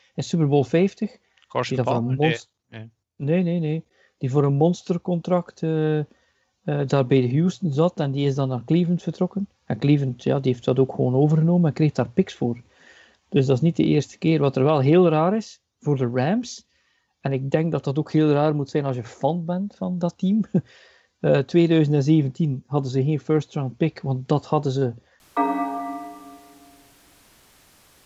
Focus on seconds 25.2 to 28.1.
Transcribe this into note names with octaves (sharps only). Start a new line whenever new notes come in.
C#4 D4 G#4 F5 A#5 D6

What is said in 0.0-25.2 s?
in Super Bowl 50. Carson die dat nee. nee. Nee, nee, nee. Die voor een monstercontract uh, uh, daar bij de Houston zat en die is dan naar Cleveland vertrokken. En Cleveland ja, die heeft dat ook gewoon overgenomen en kreeg daar picks voor. Dus dat is niet de eerste keer. Wat er wel heel raar is voor de Rams, en ik denk dat dat ook heel raar moet zijn als je fan bent van dat team. Uh, 2017 hadden ze geen first round pick, want dat hadden ze